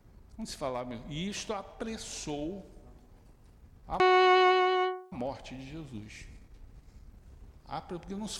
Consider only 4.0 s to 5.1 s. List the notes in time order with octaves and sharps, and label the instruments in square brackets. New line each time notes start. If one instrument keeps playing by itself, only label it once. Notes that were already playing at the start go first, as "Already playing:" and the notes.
Already playing: [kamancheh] F#4